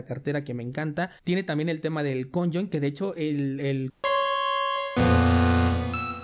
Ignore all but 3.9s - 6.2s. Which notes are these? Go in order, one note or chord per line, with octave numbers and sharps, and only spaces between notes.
C#5 C6
F2 A#2 B3
E6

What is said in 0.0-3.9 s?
cartera que me encanta. Tiene también el tema del conjoin, que de hecho el, el